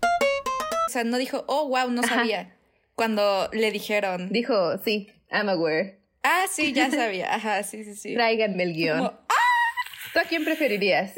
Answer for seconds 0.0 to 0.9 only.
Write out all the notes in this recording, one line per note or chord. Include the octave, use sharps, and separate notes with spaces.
F5
C#5
C5
D#5
E5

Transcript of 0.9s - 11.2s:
sea, no dijo, oh, wow, no sabía. Cuando le dijeron. Dijo, sí, I'm aware. Ah, sí, ya sabía. Ajá, sí, sí, sí. Tráiganme el guion. ¡Ah! ¿Tú a quién preferirías?